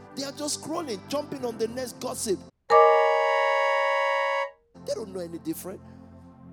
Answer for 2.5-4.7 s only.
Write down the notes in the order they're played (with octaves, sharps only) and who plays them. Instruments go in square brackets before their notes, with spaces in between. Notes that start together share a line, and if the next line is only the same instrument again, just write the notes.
[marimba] A#4 D6 [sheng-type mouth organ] C#5 A#5 B5 [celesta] D#5 G#5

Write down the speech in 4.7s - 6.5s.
They don't know any different.